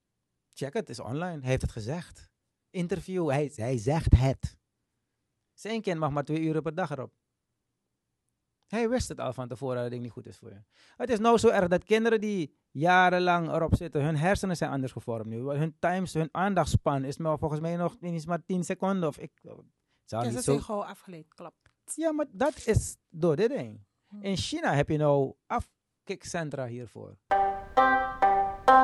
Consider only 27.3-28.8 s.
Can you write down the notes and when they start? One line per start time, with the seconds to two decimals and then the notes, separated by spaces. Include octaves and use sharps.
27.31 G3
27.77 C4 G4
28.22 G3
28.68 C4